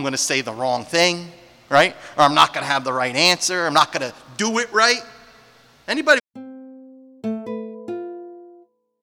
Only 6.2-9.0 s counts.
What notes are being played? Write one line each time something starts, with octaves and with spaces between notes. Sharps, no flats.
C4
A3
B4
F4